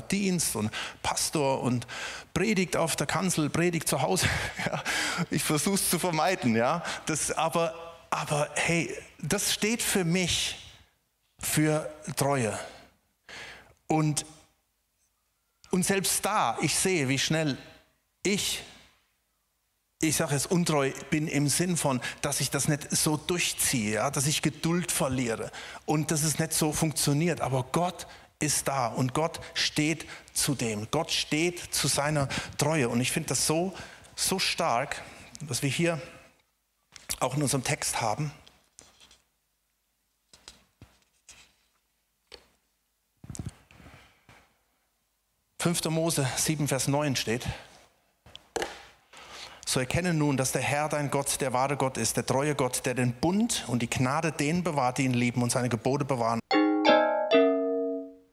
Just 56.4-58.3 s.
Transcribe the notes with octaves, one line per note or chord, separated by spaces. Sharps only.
D#4 G#4 C5 G5
B3 C5 D5 D#5 G#5 A5
C#4 A#4 E5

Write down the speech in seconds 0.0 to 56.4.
Dienst und Pastor und Predigt auf der Kanzel, Predigt zu Hause. Ja, ich versuche es zu vermeiden, ja. Das, aber, aber hey, das steht für mich für Treue. Und, und selbst da, ich sehe, wie schnell ich, ich sage es untreu bin im Sinn von, dass ich das nicht so durchziehe, ja, dass ich Geduld verliere und dass es nicht so funktioniert. Aber Gott ist da und Gott steht zu dem. Gott steht zu seiner Treue. Und ich finde das so, so stark, was wir hier auch in unserem Text haben. 5. Mose 7, Vers 9 steht. So erkenne nun, dass der Herr dein Gott der wahre Gott ist, der treue Gott, der den Bund und die Gnade denen bewahrt, die ihn lieben und seine Gebote bewahren